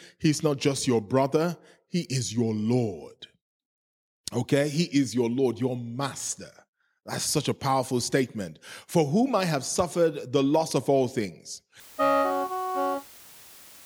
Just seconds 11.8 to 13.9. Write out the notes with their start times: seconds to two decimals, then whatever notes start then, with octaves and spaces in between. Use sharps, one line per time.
11.99 C#4 D#5
12.24 F#4
12.50 F#4
12.76 C#4